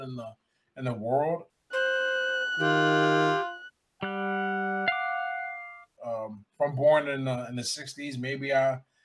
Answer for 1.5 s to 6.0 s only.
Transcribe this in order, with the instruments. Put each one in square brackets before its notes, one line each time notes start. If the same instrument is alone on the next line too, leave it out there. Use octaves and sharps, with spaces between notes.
[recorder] C5 [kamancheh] F#6
[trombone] D#3 [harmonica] F4 [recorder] G4
[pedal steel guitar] G3 F#6 [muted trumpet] F#5
[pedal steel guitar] F5 D6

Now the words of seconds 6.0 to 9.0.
Um, if I'm born in the in the 60s, maybe I